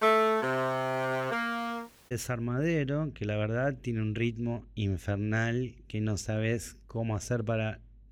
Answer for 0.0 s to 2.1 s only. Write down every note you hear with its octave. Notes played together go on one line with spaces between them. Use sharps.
A3
C3
A#3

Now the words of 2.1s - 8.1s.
desarmadero, que la verdad tiene un ritmo infernal que no sabes cómo hacer para